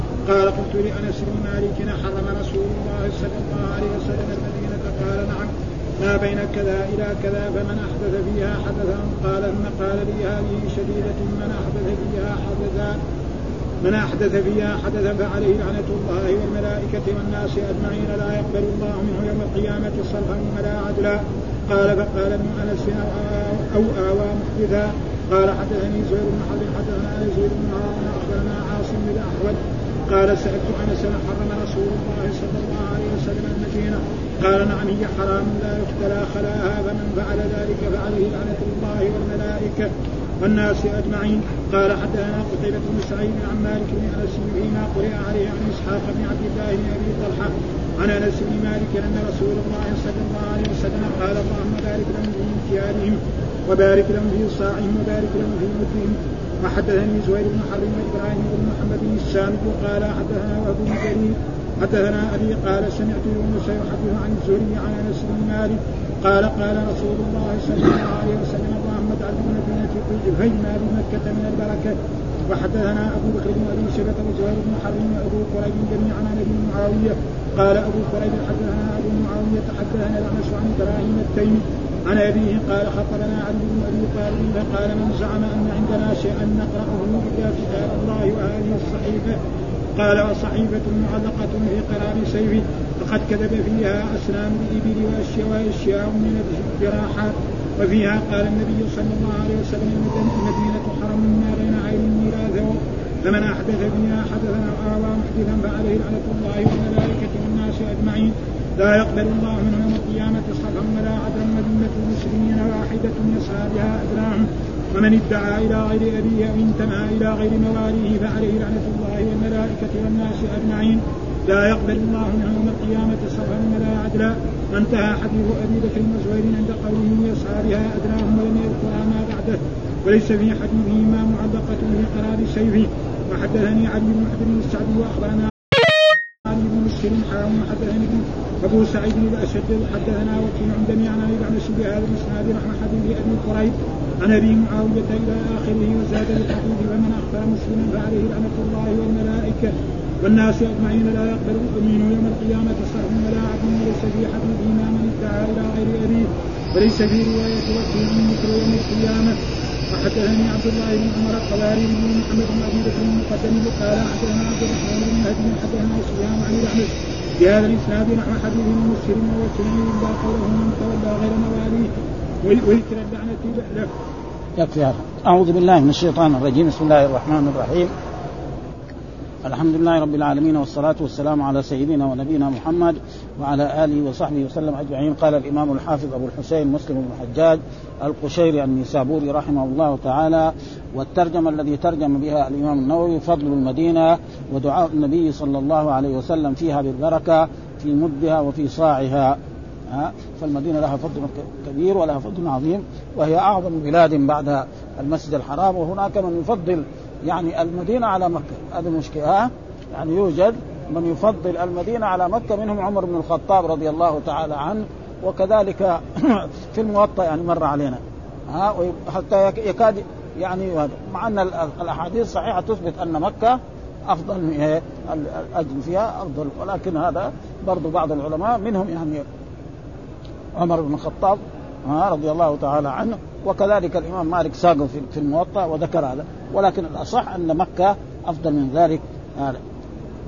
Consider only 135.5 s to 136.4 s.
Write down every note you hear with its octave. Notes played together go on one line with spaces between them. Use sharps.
C#5
A#4
E5
D#5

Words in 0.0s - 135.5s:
قال قلت لأنس بن مالك حرم رسول الله صلى الله عليه وسلم المدينة قال نعم. ما بين كذا إلى كذا فمن أحدث فيها حدثا. قال ثم قال لي هذه شديدة من أحدث فيها حدثا. من أحدث فيها حدثا فعليه لعنة الله والملائكة والناس أجمعين. لا يقبل الله منه يوم القيامة صرفا ولا عدلا. قال فقال ابن أنس أو اوى محدثا قال حدثني زهير بن حرب حدثنا يزيد بن هارون أخبرنا عاصم بن الاحول قال سألت أنس حرم رسول الله صلى الله عليه وسلم المدينة. قال نعم هي حرام لا يختلى خلاها فمن فعل ذلك فعليه لعنة الله والملائكة والناس أجمعين. قال حدثنا قتيبة بن سعيد عن مالك بن أنس فيما قرئ عليه عن إسحاق بن عبد الله بن أبي طلحة عن انس بن مالك ان رسول الله صلى الله عليه وسلم قال اللهم بارك لهم في امتيانهم وبارك لهم في صاعهم وبارك لهم في مدهم وحدثني زهير بن حرب وابراهيم بن محمد بن السامي قال حدثنا ابو جرير. حدثنا أبي قال سمعت يونس يحدث عن الزهري عن انس بن مالك. قال قال رسول الله صلى الله عليه وسلم اللهم اجعل المدينة فيما بمكة من البركة. وحدثنا أبو بكر بن أبي شيبة وزهير بن حرب وابو قريب جميعا عن ابي معاوية. قال أبو قريب حدثنا ابو معاوية حدثنا الأعمش عن إبراهيم التيمي عن أبيه قال خطبنا علي بن أبي طالب فقال من زعم أن عندنا شيئا نقرأه الا كتاب الله وهذه الصحيفة؟ قال وصحيفة معلقة في قرار سيف فقد كذب فيها أسنان الإبل وأشياء من الجراحات. وفيها قال النبي صلى الله عليه وسلم المدينة حرم ما بين عين ميراثه فمن أحدث فيها حدثا أو آوى محدثا فعليه لعنة الله والملائكة والناس أجمعين. لا يقبل الله منه يوم القيامة صرفا ولا عدلا مدينة المسلمين واحدة يسعى بها أدراهم ومن ادعى إلى غير أبيه أو انتمى إلى غير مواليه فعليه لعنة الله والملائكة والناس أجمعين. لا يقبل الله يوم القيامة صرفا ولا عدلا. وانتهى حديث أبي بكر وزهير عند قوله يسعى بها أدراهم ولم يذكرها ما بعده وليس في حديثهما معلقة في قرار سيفه. وحدثني علي بن حجر السعدي وأخبرنا